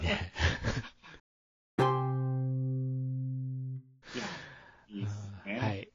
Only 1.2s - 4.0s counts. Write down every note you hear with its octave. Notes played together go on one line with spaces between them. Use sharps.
C3 G4 C5 G#5 C6